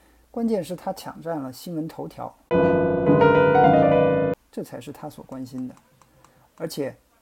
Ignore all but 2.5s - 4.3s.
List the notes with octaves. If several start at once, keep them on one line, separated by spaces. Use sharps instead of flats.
G#1 F#2 F3 B4
G#1 F#2 D3 G#3 B4
A#4
B4
F#5
G#1 F#2 D#3 F5
D#5
D5
B4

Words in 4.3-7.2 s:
这才是他所关心的。而且，